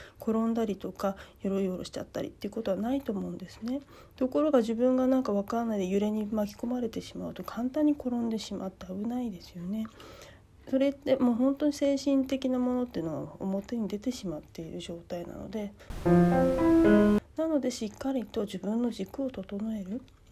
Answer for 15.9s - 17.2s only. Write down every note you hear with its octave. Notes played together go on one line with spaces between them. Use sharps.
F3
C4
E4
G#3